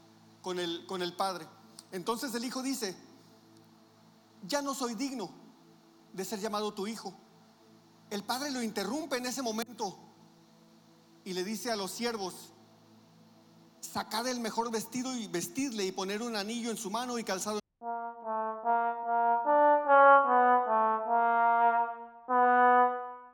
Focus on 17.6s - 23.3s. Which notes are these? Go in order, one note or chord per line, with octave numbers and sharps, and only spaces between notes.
A#3
A3
A#3
A#3
D4
C#4
B3
A3
A#3
B3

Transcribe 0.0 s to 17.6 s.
con el, con el padre. Entonces el hijo dice, ya no soy digno de ser llamado tu hijo. El padre lo interrumpe en ese momento y le dice a los siervos, sacad el mejor vestido y vestidle y poner un anillo en su mano y calzado